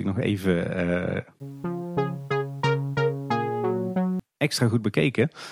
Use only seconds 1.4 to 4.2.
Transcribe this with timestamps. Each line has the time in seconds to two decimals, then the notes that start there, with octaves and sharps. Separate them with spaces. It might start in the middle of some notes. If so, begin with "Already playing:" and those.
Already playing: C#3
1.64 F3
1.97 C#3 G#4
2.30 C#3 G#4
2.63 C#3 A#4
2.97 C#3 A#4
3.30 A#2 G#4
3.64 F#3
3.96 F#3